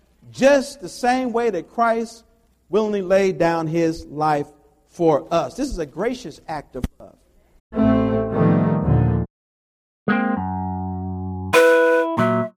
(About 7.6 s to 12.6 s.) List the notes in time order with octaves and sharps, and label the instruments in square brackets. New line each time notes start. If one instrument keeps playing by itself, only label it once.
[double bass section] A1 A3 C4
A2 D#3 F3 G3 A3 B3
D#2 A#2 D3 F3
[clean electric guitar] G#3 A#3 C4
F#2
[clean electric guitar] E4 [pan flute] B4
[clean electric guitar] A#2 F#3 [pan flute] E5